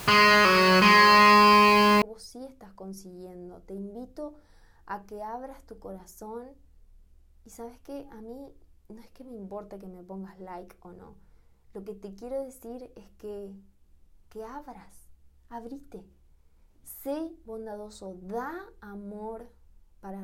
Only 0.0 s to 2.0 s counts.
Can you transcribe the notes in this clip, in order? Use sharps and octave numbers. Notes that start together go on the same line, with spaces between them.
G#3
F#3
G#3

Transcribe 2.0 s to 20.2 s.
vos sí estás consiguiendo. Te invito a que abras tu corazón y sabes que a mí no es que me importa que me pongas like o no lo que te quiero decir es que, que abras, abrite. Sé bondadoso, da amor para